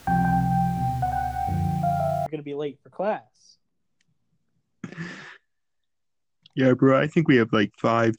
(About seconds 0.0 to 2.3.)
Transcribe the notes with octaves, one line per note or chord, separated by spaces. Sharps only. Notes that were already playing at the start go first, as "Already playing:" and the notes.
C#2 C3 F3 G5
G5
C#2 B2
F#5
G5
F#2 D3 F3
F5
E5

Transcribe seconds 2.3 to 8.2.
gonna be late for class. Yeah, bro. I think we have like five,